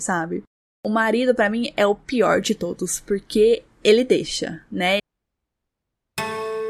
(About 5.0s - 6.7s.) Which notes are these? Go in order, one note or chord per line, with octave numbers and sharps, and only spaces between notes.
A3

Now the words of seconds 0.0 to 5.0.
sabe? O marido, para mim, é o pior de todos, porque ele deixa, né?